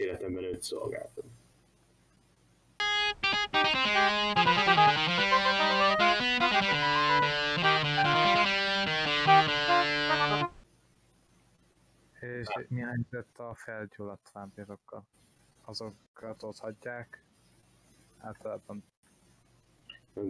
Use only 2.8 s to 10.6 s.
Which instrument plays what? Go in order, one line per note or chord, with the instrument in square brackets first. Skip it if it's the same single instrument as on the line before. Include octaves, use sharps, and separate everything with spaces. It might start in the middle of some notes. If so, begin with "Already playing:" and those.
Already playing: [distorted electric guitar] G#4
G4
G#4
[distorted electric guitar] D#4 [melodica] G4 G5
[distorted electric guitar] D#4
C4
G#3
[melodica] G4 G5
[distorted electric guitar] F3 [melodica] G#4 G#5
[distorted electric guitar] F3 [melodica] B4 B5
[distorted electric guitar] G3 [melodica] G#4 G#5
[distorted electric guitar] F3 [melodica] G4 G5
[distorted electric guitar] D#3 [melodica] G#4 G#5
[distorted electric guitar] D3
D#3
F3
[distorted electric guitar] G3 [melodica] B4 B5
[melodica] C5 C6
C5 C6
D#4 D#5
C5
D5
D#5
[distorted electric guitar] G#3 [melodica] F4 F5
[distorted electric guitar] B3
[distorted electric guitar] B3 [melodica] F4 F5
[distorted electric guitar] G#3 [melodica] G4 G5
[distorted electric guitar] G3
[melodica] B4 B5
[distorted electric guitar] D3
[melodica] B5
C6
B4 B5
[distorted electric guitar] D3
F3
[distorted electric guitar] D#3 [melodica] G4 G5
[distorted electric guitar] D3
[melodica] G5
[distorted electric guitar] D3 [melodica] F4 F5
[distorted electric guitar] D#3
G3
G#3
G3
D#3
D3
[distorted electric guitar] D#3 [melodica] G4 G5
[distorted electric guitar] D3
[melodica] F4 F5
D#4 D#5
D4 D5
G#3 G#4
F4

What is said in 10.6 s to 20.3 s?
És mi a helyzet a felgyulladt vámpirokkal? Azokat ott hagyják? Általában A